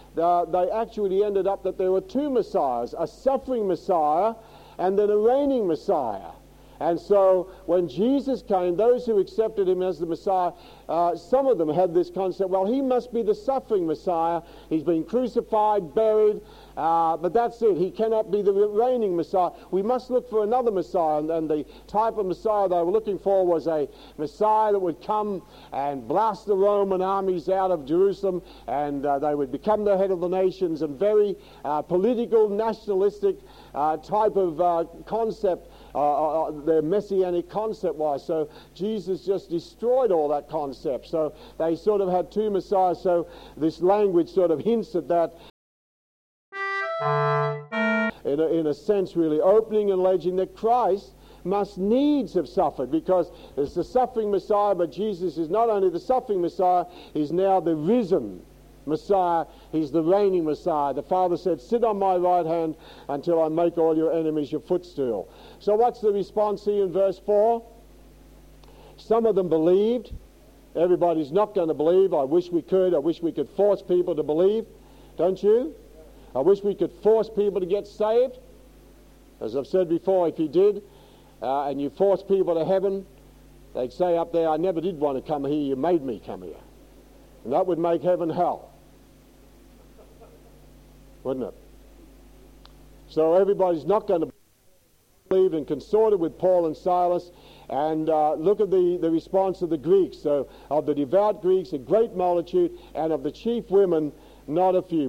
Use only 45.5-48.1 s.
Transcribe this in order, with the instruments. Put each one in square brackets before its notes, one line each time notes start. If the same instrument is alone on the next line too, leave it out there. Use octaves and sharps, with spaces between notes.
[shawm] G4
E5
[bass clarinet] D3
[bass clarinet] A3 [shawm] A#4